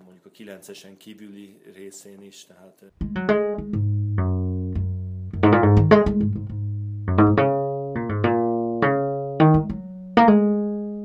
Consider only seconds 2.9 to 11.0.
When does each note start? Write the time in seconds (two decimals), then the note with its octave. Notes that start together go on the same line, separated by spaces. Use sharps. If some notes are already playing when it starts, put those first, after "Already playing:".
3.01 G#3
3.15 F#3
3.29 G#3
3.58 G#3
3.73 G#2
4.18 F#2
4.75 F#2
5.33 F#2
5.43 G#2
5.52 A#2
5.63 G#2
5.77 D#3
5.91 G#3
6.06 G#3
6.21 G#2
6.36 G#2
6.49 G#2
7.07 F#2
7.18 G#2
7.27 A#2
7.37 C#3
7.95 A#2
8.09 G#2
8.24 A#2
8.82 C#3
9.40 D#3
9.54 G#3
9.70 F#3
10.17 A#3
10.28 G#3